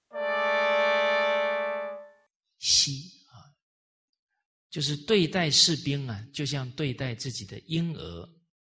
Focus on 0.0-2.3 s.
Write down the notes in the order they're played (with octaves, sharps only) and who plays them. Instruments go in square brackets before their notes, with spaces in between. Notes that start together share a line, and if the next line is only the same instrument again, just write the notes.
[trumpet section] G#3 A3 D5